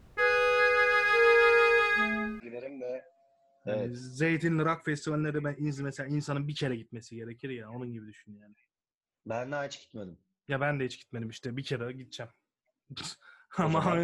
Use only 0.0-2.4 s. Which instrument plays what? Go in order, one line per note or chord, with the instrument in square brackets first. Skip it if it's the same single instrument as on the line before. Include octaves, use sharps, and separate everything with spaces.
[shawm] G#4 [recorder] B4
[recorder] A#4
A3